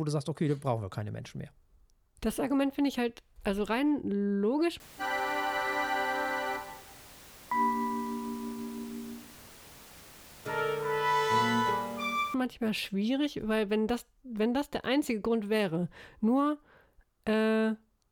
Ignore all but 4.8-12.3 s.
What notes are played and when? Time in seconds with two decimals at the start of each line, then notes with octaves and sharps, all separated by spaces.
5.00 C4 D4 G4 G5 B5 F#6
7.51 A#3 D4 G4 B5
10.45 D3 G#3 A4 A#4
10.80 A4 B4 B5
11.29 A#2 F#3 A#3
11.66 G3 A#3 G#4
11.98 D6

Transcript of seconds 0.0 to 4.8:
wo du sagst, okay, da brauchen wir keine Menschen mehr. Das Argument finde ich halt, also rein logisch